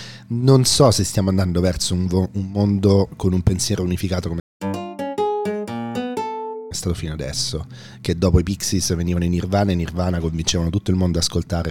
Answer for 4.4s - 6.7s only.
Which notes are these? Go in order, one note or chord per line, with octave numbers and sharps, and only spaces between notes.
G2
F4
C#4
G#4
G#3
A#2
B3
A4